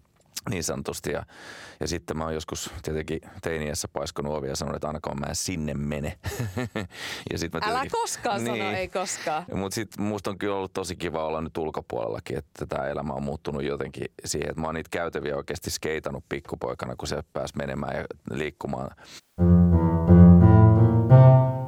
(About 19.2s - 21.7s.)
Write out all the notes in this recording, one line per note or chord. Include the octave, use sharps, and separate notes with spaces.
F2
E2
F2
A2
A#2
C3